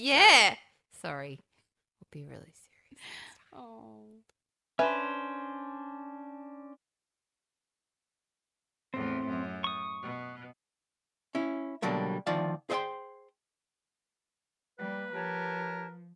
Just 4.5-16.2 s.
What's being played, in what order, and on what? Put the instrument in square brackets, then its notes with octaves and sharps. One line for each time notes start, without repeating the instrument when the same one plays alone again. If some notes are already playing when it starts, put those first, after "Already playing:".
[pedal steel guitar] C#4 D4 C5 [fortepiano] B4 G#5 [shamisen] E5
[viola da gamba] E2 A2 [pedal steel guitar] C4
[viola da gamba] F#2
[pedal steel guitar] C#6 D#6
[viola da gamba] B2
[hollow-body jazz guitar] C#4 E4
B2 D3 F#3 G3 A#3
D2 D#3 F3 F4 D5 F5
G#4 C5 D#5 E5 G5 C6
[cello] G3 A#3 [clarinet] B4
[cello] F3 [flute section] G4 C#5 A5 [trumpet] A#4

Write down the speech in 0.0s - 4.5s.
Yeah. Sorry. We'll be really serious. Oh.